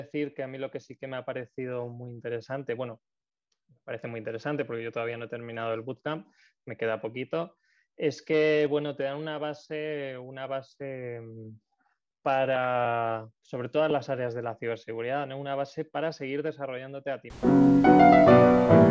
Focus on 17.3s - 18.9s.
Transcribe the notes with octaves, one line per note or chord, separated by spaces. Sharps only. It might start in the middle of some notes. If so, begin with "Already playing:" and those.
C#3 F#3 B3
D3 F#3 B3 F#5
F5
E5
B2 F#3 B3 D5
A2 E3 G3 A#3